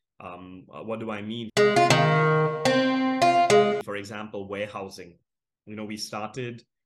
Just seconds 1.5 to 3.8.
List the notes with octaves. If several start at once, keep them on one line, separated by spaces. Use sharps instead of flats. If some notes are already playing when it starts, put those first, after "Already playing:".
G#3
F4
D#3
C4
F4
G#3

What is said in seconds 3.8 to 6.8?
For example, warehousing. You know, we started